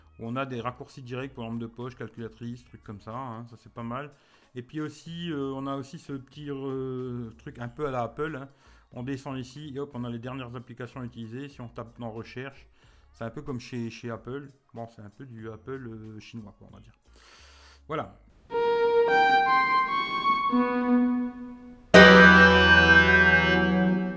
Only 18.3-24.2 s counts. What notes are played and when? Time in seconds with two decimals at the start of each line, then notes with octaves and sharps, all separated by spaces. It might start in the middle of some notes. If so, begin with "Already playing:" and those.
18.53 A#4
19.10 G5
19.47 C6
19.90 C#6
20.52 B3
21.94 E2 E3 F#3 G4 B4 D#5 G6